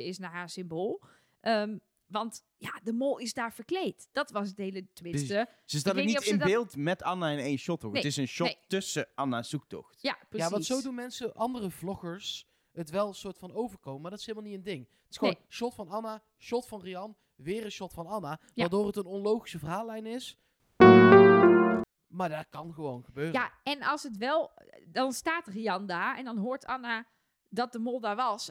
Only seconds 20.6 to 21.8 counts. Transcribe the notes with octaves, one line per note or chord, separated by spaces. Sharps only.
A2 F#3 A#3 F#4
G4
F4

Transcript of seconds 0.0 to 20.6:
is naar haar symbool. Ehm, want ja, de mol is daar verkleed. Dat was het hele, tenminste. Ze ook niet in dat- beeld met Anna in één shot? Nee, het is een shot nee. tussen Anna's zoektocht. Ja, precies. Ja, want zo doen mensen, andere vloggers, het wel een soort van overkomen. Maar dat is helemaal niet een ding. Het is gewoon Nee. shot van Anna, shot van Rian, weer een shot van Anna. Ja. Waardoor het een onlogische verhaallijn is.